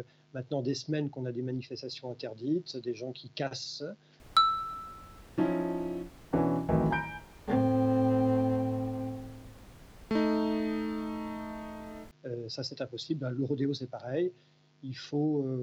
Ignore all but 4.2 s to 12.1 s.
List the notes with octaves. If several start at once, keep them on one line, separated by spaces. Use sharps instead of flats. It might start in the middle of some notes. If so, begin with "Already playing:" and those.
E6
F3 C#4 D#4 E4
B2 E3 C#4 D4 F#4
A1 A2 C3 D#3 E3 F#3
G#5 A#5 B5 G6 D7
A2 C4
A3 D#4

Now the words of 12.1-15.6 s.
ça, c'est impossible. Le rodéo, c'est pareil. Il faut